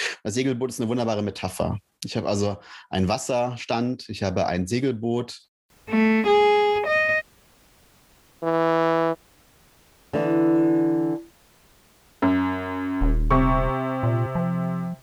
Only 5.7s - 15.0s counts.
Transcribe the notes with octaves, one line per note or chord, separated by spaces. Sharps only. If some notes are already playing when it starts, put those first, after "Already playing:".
A3
G#4
D#5
E3
D3 E3 B3
F#2
D#1
C3 C#6
A#2
F3